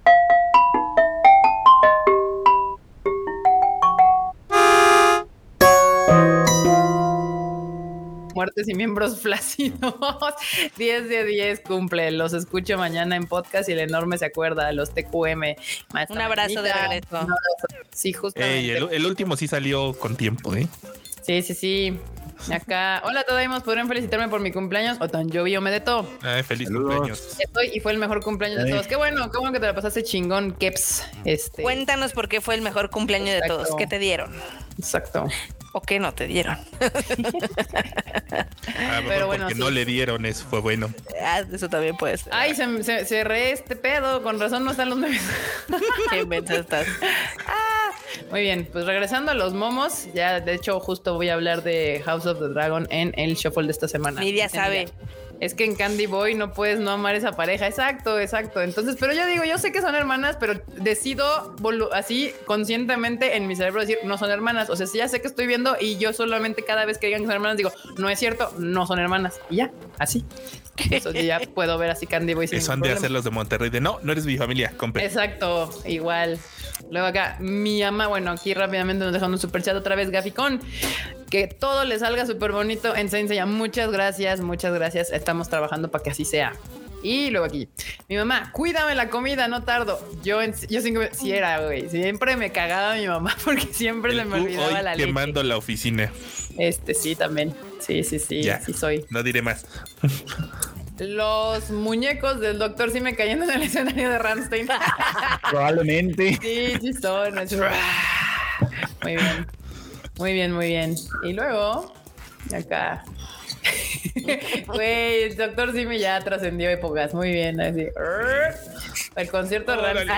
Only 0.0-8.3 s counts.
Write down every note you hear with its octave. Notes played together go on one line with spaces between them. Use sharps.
F5
F5
B5
D#4
E5
G5
A5
C6
D#5
G4
B5
G4
E4
F#5
G5
C#6
F#5
F4 G4 G#4
F#4 C#5
E3 C5 D#5
B5
F4